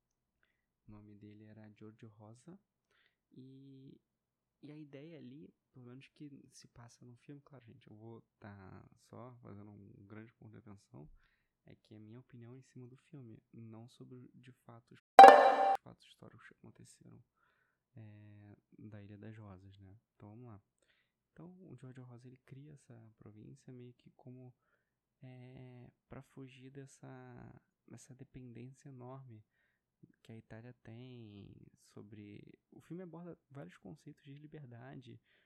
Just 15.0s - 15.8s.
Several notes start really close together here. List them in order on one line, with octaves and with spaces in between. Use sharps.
G5 C#5 D5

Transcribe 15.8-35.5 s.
fatos históricos que aconteceram é, da Ilha das Rosas, né? Então, vamos lá. Então, o George Rosa, ele cria essa província meio que como é, para fugir dessa, dessa dependência enorme que a Itália tem sobre... O filme aborda vários conceitos de liberdade,